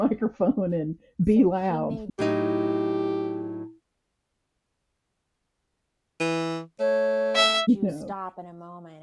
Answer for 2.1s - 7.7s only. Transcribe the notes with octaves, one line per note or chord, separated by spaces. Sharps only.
A2 F#3 D#4 G4
E3
A3 C#5
E5